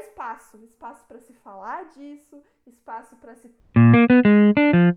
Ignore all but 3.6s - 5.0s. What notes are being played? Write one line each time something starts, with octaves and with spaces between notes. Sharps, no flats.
A#2
A#3
B3
G#3
D4
F3